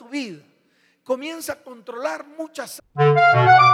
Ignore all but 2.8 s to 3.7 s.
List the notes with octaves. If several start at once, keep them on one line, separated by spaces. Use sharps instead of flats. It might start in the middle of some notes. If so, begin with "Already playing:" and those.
D3
F5
B2
F#5
D6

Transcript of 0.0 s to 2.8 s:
tu vida comienza a controlar muchas